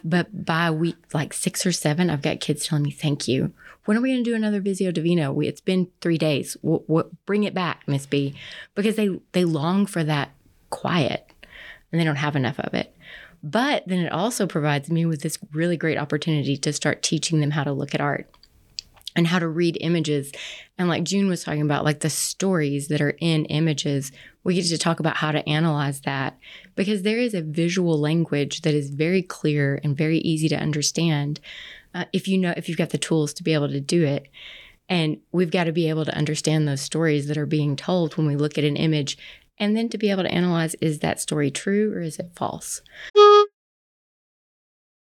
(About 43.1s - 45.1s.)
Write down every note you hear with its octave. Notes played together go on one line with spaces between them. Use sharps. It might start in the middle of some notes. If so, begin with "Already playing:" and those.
G#4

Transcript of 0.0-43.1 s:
But by week like six or seven, I've got kids telling me, thank you. When are we gonna do another Visio Divina? We, it's been three days. What, what, bring it back, Miss B. Because they, they long for that quiet and they don't have enough of it. But then it also provides me with this really great opportunity to start teaching them how to look at art and how to read images. And like June was talking about, like the stories that are in images, we get to talk about how to analyze that because there is a visual language that is very clear and very easy to understand uh, if you know, if you've got the tools to be able to do it. And we've got to be able to understand those stories that are being told when we look at an image. And then to be able to analyze is that story true or is it false?